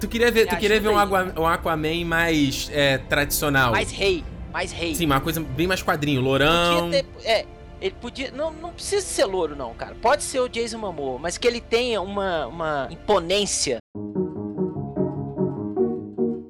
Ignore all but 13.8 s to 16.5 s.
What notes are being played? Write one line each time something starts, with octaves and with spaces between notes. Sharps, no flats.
G#2
D#3 F#3
G#2
D#3 F#3
C#2
C#3 F#3 D#4
C#2
C#3 F#3 D#4
G#2
D#3 A#3 F#4
G#2
D#3 A#3 F#4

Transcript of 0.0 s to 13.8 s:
Tu queria ver, tu queria ver um, ajuda aí. Aqua- um Aquaman mais é, tradicional. Mais rei, mais rei. Sim, uma coisa bem mais quadrinho, lourão. Ter- é, ele podia. Não, não precisa ser louro, não, cara. Pode ser o Jason Momoa, mas que ele tenha uma, uma imponência.